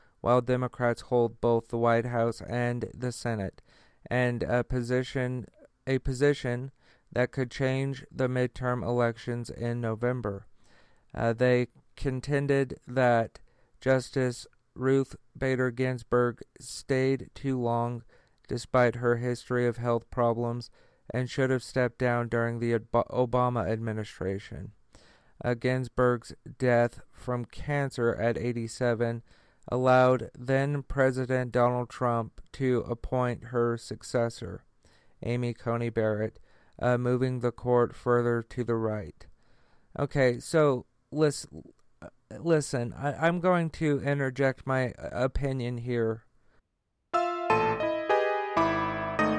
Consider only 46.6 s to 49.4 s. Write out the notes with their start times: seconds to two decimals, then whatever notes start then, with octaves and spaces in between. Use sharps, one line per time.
47.14 F4 E5 F5 E6
47.50 A1 A#2 A4 A5 C6 D#7
47.80 E4 D#5
48.09 G4 G#4 B4 D#5 G#5
48.56 G#1 E4 B5 D6
49.19 G#1 A3 D#4 D#5 D#6 A#6